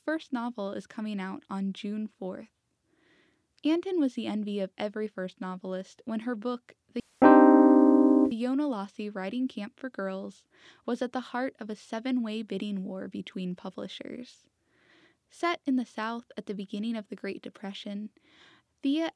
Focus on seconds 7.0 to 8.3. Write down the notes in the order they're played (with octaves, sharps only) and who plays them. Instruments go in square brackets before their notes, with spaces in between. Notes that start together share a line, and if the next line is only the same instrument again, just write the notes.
[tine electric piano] C4 D4 D#4 G4 C5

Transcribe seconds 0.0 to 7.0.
first novel is coming out on June 4th. Anton was the envy of every first novelist when her book, The